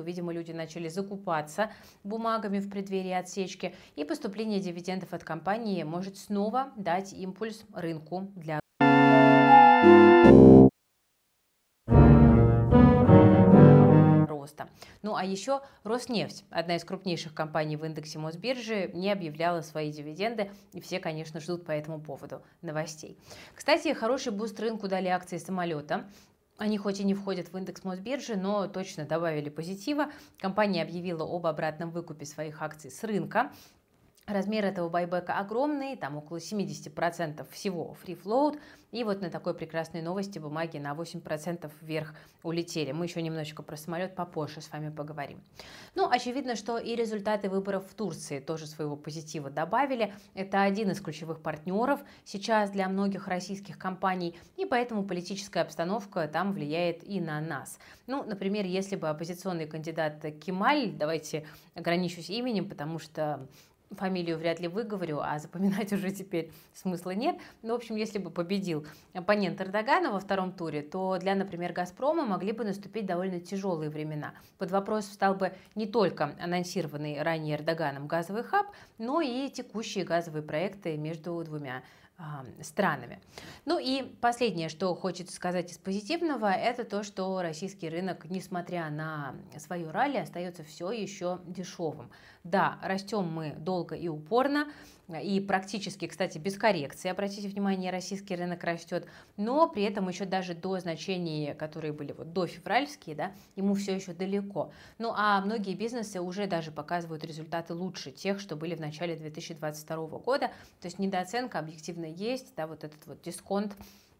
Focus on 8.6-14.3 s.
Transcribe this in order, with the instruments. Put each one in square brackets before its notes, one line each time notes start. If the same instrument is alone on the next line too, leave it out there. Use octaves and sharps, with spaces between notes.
[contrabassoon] C#3 [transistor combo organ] B3 F5 A5
[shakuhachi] E5
G#5
[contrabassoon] G#2 [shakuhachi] F4
[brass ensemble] C2 [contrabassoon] A2
[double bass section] G#1 C#2 D3 E3 A#3
A#2
F#1 D2 B3
A1 G2 A#2 D#3 F#3
G#2 D3 F3 G3 B3
D#3